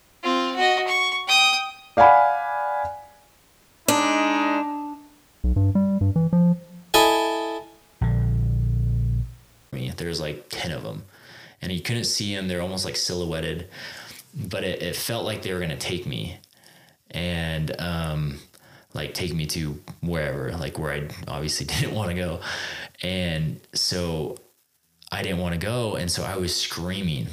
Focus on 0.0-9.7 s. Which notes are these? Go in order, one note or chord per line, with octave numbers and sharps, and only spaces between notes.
C4 F4
F#4 D#5
C#6
G5 D#6
D5 F5 F#5 G#5 B5
G#3 D4 D#4
B1
G2
G3
G2
E3
F3
E4 A4 D#5 G#5
A#1 D3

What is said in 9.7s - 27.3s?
me. There's like 10 of them and you couldn't see them. They're almost like silhouetted, but it, it felt like they were going to take me and, um, like take me to wherever, like where I obviously didn't want to go. And so I didn't want to go. And so I was screaming,